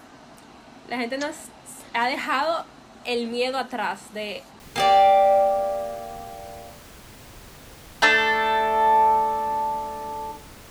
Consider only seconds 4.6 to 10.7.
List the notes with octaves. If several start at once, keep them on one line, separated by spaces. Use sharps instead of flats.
A#3 G4 D5
A3 D4 A4